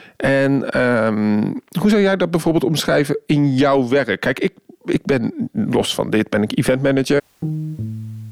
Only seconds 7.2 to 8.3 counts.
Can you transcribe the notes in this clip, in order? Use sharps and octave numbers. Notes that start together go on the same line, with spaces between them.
D#3
A2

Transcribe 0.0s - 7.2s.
En um, hoe zou jij dat bijvoorbeeld omschrijven in jouw werk? Kijk, ik, ik ben los van dit, ben ik event manager.